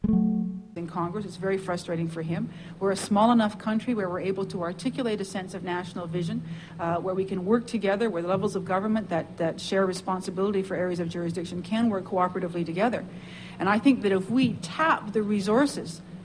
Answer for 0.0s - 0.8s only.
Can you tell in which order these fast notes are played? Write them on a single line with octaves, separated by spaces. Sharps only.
G#3 A3 F#3